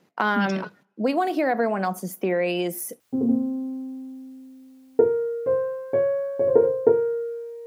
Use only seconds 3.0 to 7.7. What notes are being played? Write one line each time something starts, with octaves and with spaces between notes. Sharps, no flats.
C4
A#3
C4
A#4
C5
C#5
C#5
C5
A#4
C5
A#4